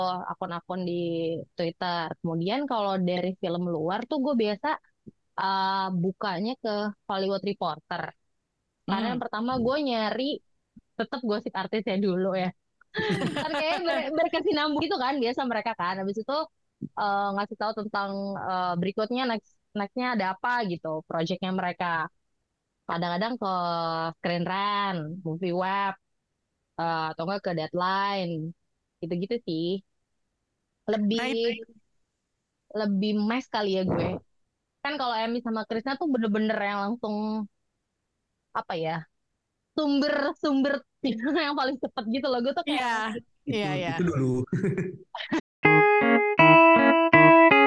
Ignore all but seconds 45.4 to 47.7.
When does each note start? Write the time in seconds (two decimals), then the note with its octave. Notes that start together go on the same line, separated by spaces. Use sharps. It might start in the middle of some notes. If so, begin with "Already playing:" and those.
45.65 D#3 G#4
46.01 A#3 C#4
46.39 D#3 E4
46.76 A#3 C#4
47.13 D#3 E4
47.51 C#4 G#4